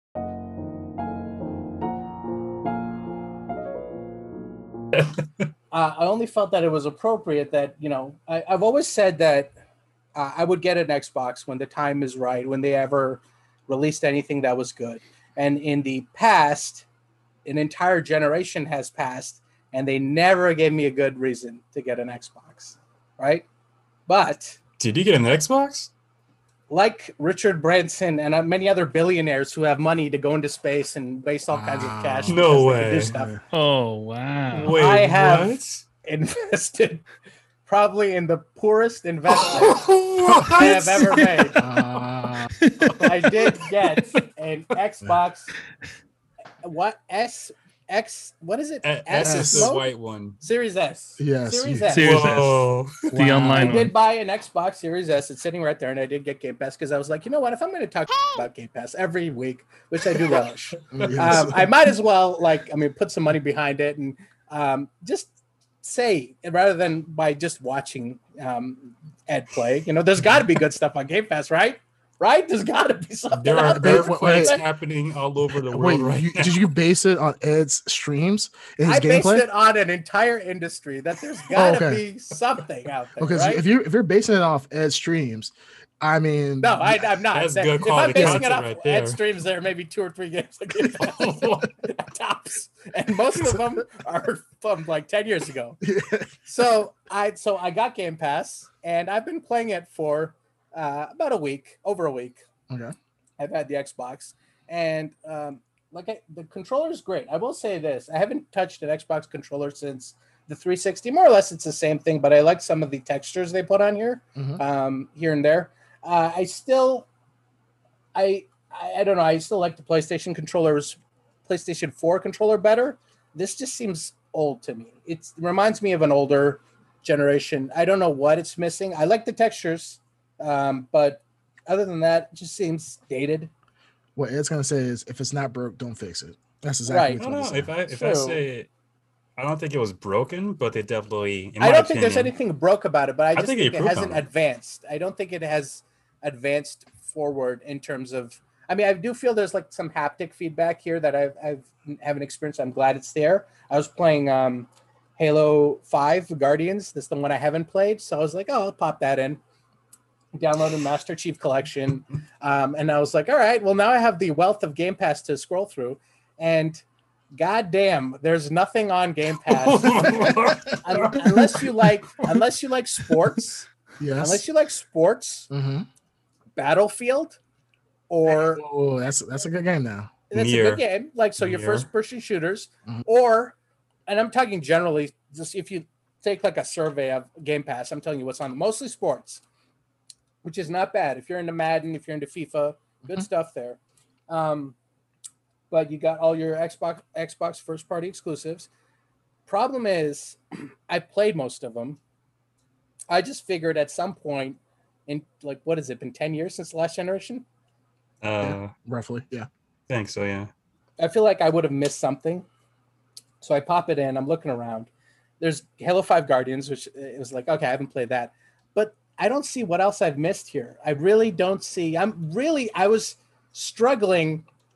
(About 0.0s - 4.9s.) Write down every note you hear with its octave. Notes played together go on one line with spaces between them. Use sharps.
F#1 D#5 F#5
F2 D#3
F#1 F5 G#5
F2 D#3
A#1 F#5 A#5
A#2 F3
A#1 F5 G#5
A#2 F3
B1 F5
D#5
C#5
B4 D#5
A#2 F3
B1
A#2